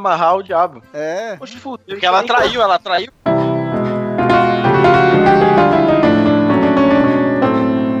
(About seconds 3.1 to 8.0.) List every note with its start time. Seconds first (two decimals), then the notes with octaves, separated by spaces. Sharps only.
3.26 C3 E3 G3 E4
3.72 B2 G#3
4.18 B2 G#3 F4
4.30 F4
4.34 F#4
4.64 C#3 F3 A3 G4
4.74 F#4
4.84 F4
4.94 F#4
5.11 D3 F3 G#3 F#4
5.26 G4
5.41 G#4
5.57 D3 G3 F4
5.73 E4
5.88 D#4
6.03 A2 F3 A3 D4
6.26 D4
6.49 A#2 F#3 A3 C#4
6.63 D4
6.77 C#4
6.91 G#3 D4
7.01 B2 C#4
7.41 A2 F#3 A3 C4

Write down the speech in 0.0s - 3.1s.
amarrar o diabo. É. Poxa, fudeu. Porque ela traiu, ela traiu